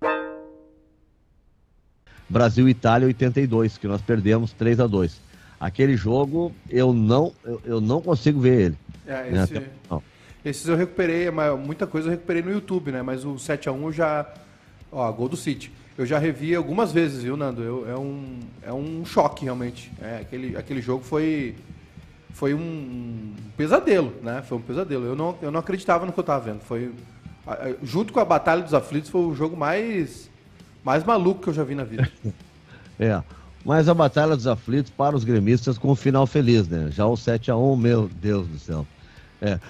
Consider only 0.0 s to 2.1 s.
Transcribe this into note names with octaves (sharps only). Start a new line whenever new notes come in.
D#4 A#4 C5 D#5 A5